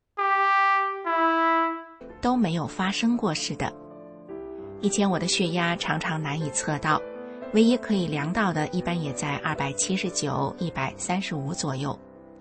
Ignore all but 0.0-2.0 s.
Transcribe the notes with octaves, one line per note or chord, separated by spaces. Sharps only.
G4
E4